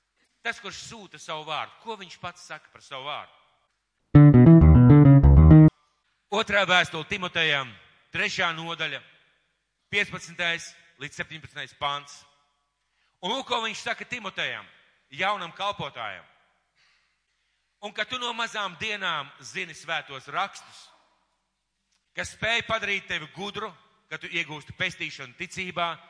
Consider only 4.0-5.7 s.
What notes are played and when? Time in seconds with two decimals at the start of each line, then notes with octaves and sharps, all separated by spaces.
4.15 D3
4.34 B2
4.46 E3
4.61 D#2
4.75 B2
4.90 D3
5.05 C#3
5.23 C#2
5.37 D#2
5.51 D#3